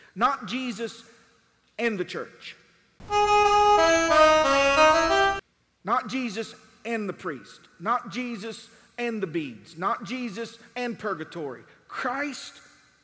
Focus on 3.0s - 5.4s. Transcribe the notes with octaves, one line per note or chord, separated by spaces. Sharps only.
G#4
G#4
G#4
E4
D#4
C#4
D#4
E4
G4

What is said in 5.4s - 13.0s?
not Jesus and the priest, not Jesus and the beads, not Jesus and purgatory. Christ